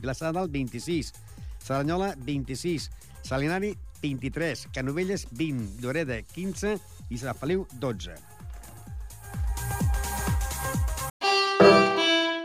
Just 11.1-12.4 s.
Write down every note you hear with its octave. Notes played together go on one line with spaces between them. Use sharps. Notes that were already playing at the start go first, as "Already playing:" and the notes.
G4
E3 G3 G4
E4